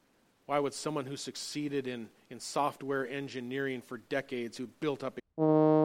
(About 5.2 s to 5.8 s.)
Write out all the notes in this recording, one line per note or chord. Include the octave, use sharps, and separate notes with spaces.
D#3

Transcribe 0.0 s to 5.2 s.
why would someone who succeeded in, in software engineering for decades, who built up a